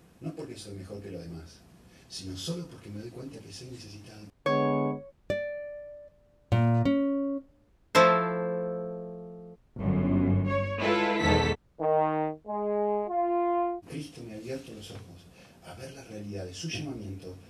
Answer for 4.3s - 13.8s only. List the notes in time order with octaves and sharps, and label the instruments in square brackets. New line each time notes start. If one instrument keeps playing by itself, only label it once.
[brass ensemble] D3 G#3 B3 [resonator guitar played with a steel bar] C#5
[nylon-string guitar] D5
A#2
C#4
[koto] F3 A3 E4 C5
[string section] G1 F#2
C#5
G#3 E4 F4 A4 B4
B1 E2 G#2 D#3 A4 B6
[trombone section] D#3
G#3
F4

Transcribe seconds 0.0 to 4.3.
no porque soy mejor que los demás, sino solo porque me doy cuenta que soy necesitado.